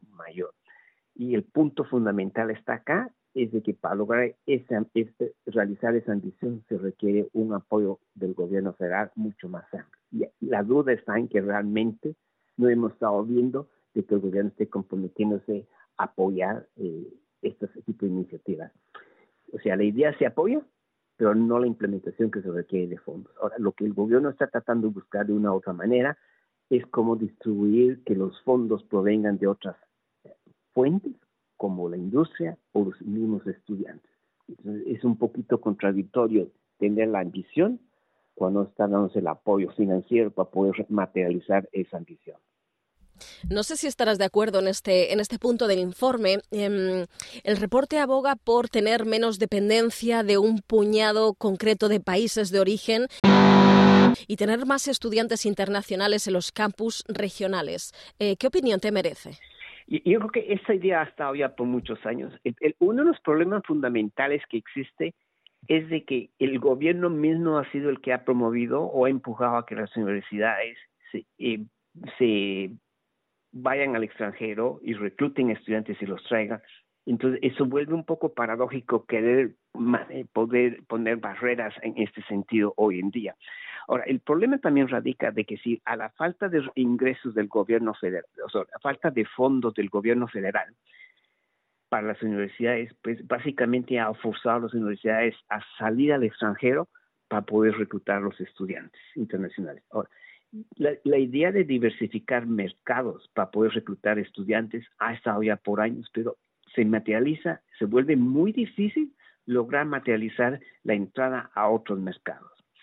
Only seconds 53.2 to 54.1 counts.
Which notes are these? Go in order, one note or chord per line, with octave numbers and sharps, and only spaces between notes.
G3 B3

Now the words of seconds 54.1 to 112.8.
y tener más estudiantes internacionales en los campus regionales. Eh, ¿Qué opinión te merece? Yo creo que esa idea ha estado ya por muchos años. uno de los problemas fundamentales que existe es de que el gobierno mismo ha sido el que ha promovido o ha empujado a que las universidades se, eh, se vayan al extranjero y recluten estudiantes y los traigan. Entonces, eso vuelve un poco paradójico querer eh, poder poner barreras en este sentido hoy en día. Ahora, el problema también radica de que si a la falta de ingresos del gobierno federal, o sea, a falta de fondos del gobierno federal para las universidades, pues básicamente ha forzado a las universidades a salir al extranjero para poder reclutar a los estudiantes internacionales. Ahora, la, idea de diversificar mercados para poder reclutar estudiantes ha estado ya por años, pero se materializa, se vuelve muy difícil lograr materializar la entrada a otros mercados.